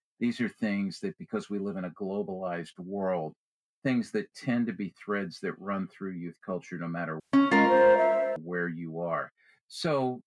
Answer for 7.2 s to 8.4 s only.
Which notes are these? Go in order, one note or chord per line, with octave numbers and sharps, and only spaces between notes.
C#4
G#3 F4 A#4
C5
E5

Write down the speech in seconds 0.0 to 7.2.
These are things that, because we live in a globalized world, things that tend to be threads that run through youth culture no matter